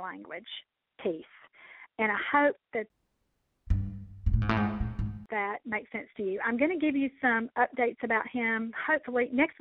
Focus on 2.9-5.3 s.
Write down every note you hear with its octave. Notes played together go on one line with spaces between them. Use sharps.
G2
G#2
A2
G#2
A2
G#2
A2
G#2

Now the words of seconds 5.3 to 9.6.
that makes sense to you. I'm going to give you some updates about him. Hopefully, next